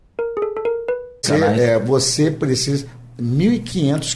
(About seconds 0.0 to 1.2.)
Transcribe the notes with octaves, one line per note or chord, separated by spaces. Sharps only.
A#4
G#4
A4
A4
A#4
B4